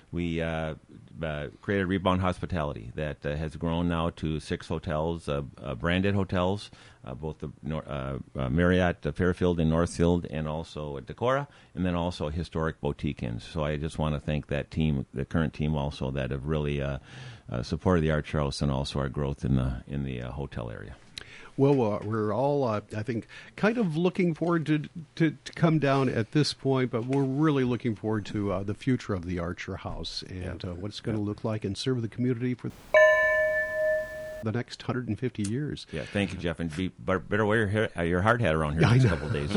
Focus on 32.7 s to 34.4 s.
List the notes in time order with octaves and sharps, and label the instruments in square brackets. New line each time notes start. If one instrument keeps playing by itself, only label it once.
[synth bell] D#5 A6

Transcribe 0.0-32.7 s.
We uh, uh, created Rebound Hospitality that uh, has grown now to six hotels, branded hotels, both the Nor- Marriott Fairfield in Northfield and also at Decorah, and then also historic boutique inns. So I just want to thank that team, the current team also, that have really supported the Archer House and also our growth in the in the hotel area. Well, uh, we're all, uh, I think, kind of looking forward to, to, to come down at this point, but we're really looking forward to uh, the future of the Archer House and uh, what it's going to look like and serve the community for